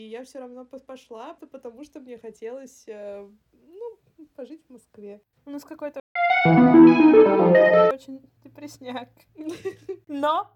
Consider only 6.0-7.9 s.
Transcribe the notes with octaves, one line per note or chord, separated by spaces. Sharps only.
F5
F#5
E3
B3
E4
G#5
D#4
A4
G3
F3
D#5
A4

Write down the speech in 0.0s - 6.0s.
я все равно пошла, потому что мне хотелось, э, пожить в Москве. У нас какой-то